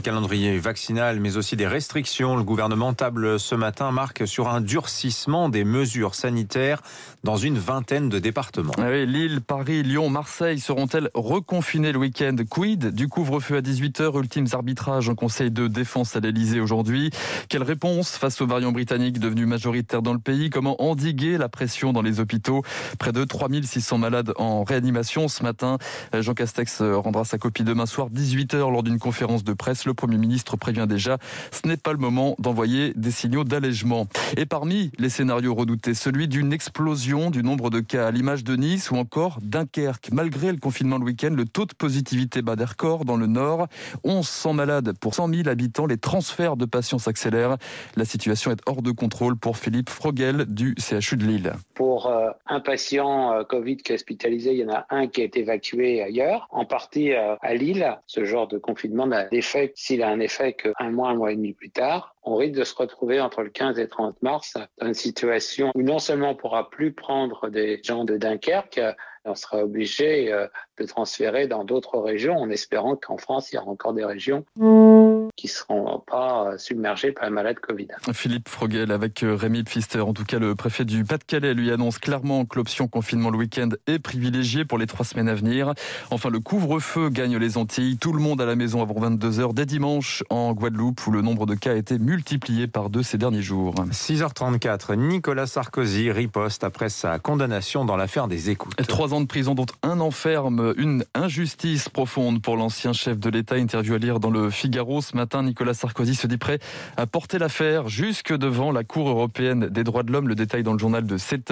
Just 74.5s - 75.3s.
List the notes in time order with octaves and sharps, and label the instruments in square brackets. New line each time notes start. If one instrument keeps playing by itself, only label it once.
[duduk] A3